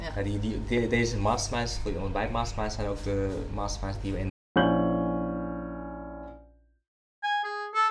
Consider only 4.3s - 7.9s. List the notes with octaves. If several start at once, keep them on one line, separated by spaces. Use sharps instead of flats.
A#1 C#4 E4 G6 F#7
G#5
G#4
A4